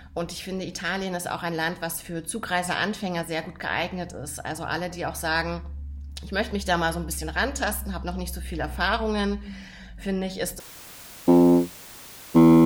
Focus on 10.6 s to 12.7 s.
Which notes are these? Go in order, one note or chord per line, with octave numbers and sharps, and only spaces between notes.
F2
E2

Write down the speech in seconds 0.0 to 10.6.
Und ich finde, Italien ist auch ein Land, was für Zugreiseanfänger sehr gut geeignet ist. Also alle, die auch sagen, ich möchte mich da mal so ein bisschen rantasten, habe noch nicht so viel Erfahrungen, finde ich, ist